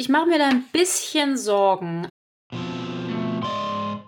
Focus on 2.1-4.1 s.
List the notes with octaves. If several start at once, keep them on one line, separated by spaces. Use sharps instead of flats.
B2 F3 C4
A3
G#2 D5 D#5 C6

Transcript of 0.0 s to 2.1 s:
Ich mache mir da ein bisschen Sorgen.